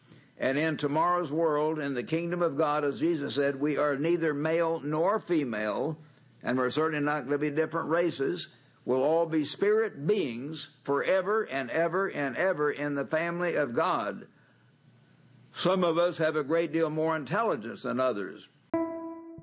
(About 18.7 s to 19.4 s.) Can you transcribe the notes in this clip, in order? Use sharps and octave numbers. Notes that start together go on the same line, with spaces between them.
E4